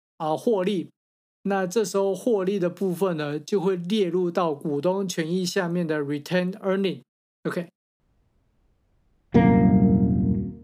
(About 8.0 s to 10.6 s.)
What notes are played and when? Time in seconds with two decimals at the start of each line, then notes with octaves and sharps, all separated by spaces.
9.34 D#1 C2 F#2 A#3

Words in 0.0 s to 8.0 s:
啊获利。那这时候获利的部分呢，就会列入到股东权益下面的 retained earning，OK，